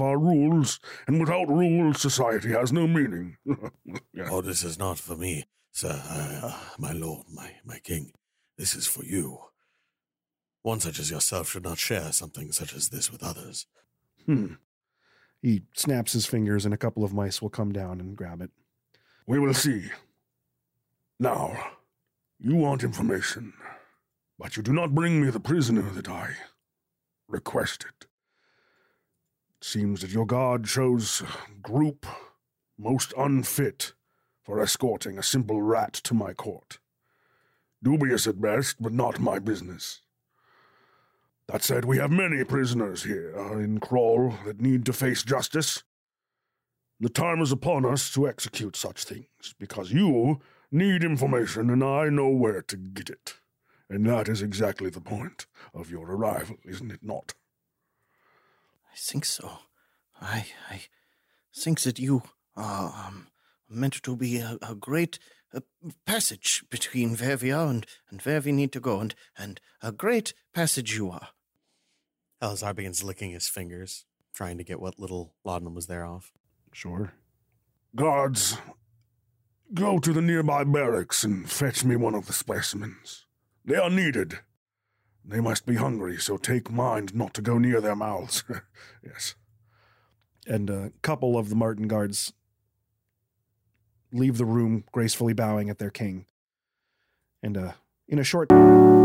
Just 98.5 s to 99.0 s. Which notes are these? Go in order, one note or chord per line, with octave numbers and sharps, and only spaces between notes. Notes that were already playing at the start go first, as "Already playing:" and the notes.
Already playing: A2 F#3 D4 F#4